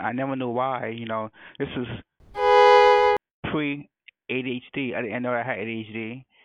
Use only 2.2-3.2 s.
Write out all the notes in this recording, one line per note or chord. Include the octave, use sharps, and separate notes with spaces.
G#4 B4